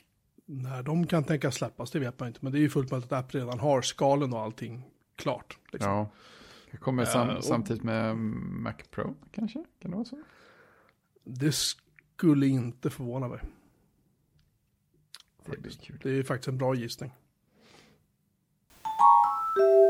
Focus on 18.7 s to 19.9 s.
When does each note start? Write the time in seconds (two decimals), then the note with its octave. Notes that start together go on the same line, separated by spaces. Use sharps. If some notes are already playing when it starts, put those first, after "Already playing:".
18.85 A5
18.99 G#5 A#5 B5 C#6
19.24 E6
19.56 G4 E5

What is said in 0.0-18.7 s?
när de kan tänka släppas, det vet man inte. Men det är ju fullt möjligt att Apple redan har skalen och allting klart. Liksom. Ja. Det kommer sam Eh, och- samtidigt med Mac Pro, kanske? Kan det vara så? Det skulle inte förvåna mig. Det blir kul. Det är faktiskt en bra gissning.